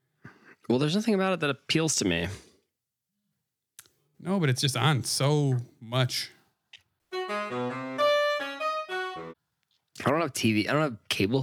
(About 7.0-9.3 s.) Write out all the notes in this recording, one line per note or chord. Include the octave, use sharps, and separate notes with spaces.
F#4
G#3
B2
C3
D5
C#4
D#5
F#4
E2